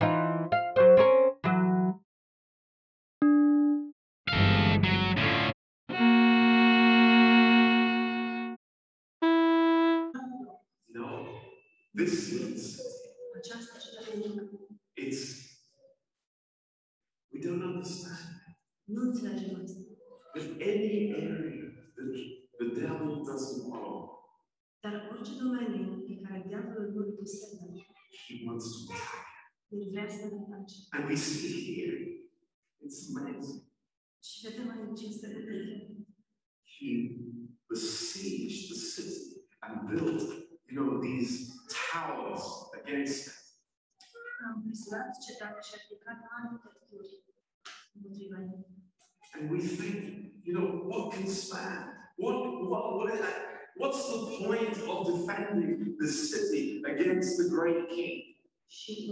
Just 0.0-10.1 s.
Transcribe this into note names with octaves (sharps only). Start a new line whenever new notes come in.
E3 D#4 F4
F5
F#3 C5
C4 C#4 A#4
E3 F#3
D4
G1 G#2 E3 A4 F5
F#3
A2 D3 C#4 F4 A4
A#3 F#4
E4